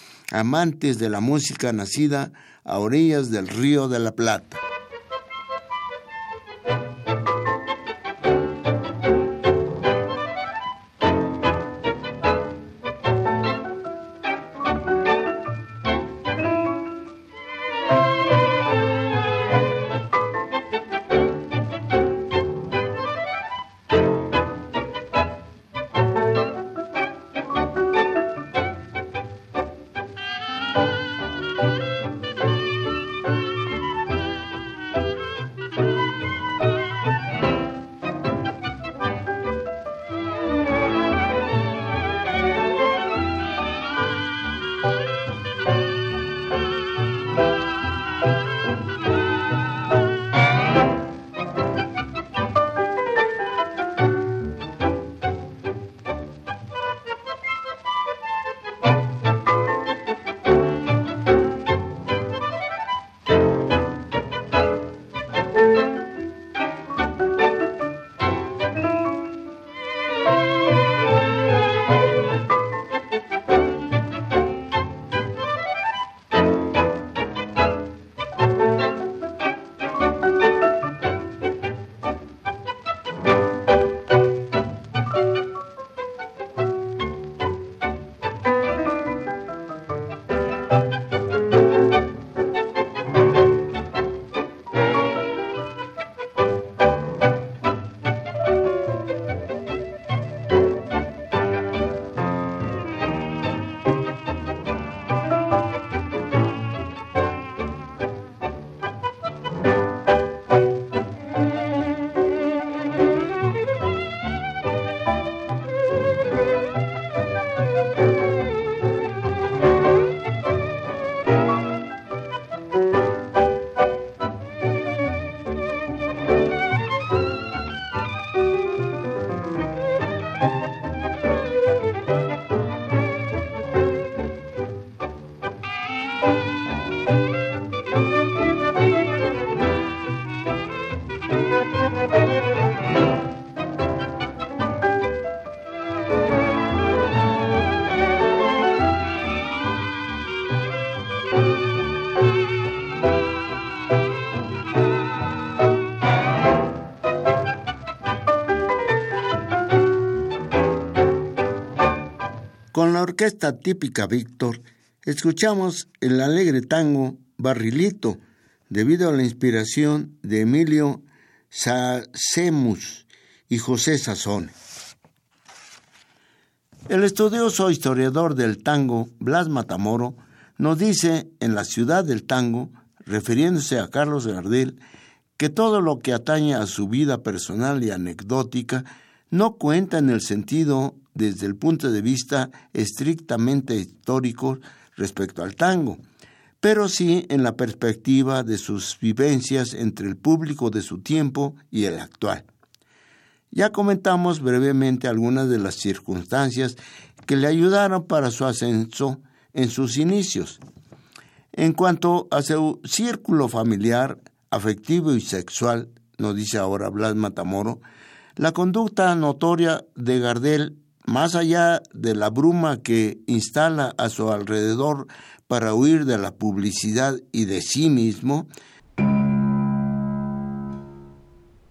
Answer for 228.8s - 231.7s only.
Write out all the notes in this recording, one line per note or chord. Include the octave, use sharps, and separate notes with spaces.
C#2 D7